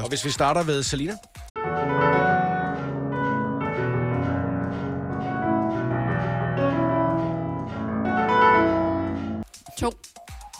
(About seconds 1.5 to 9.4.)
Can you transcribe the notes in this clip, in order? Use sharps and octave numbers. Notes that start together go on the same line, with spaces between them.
A4
E2 F#4
A4
C#3
B4
E2 A4
F#3 F#4
E2
E1
C#2
C#3
C#2
A1 B4
A2
A1
E2 A4
B2
E2
F#1
F#2
F#1
C#2
C#3
C#2
A1 F#4
A2 F#4
A1 E4
B1
B2
B1
E2
B2
E2
B1 C#4
B2 E4
B1 E4
E3
E2
F#1
A1
A2
A1
B1 F#4
A4
A2
B4
B1 A4
F#1 E4
F#2
F#1
A1
A2